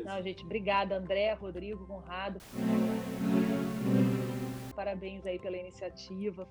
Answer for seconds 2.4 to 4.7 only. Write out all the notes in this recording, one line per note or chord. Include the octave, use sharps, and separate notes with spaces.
B2 F#3 A3 C4
C#3 F#3 A3 C#4
B2 G3 C4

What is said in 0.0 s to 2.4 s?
Não, gente, obrigada, André, Rodrigo, Conrado.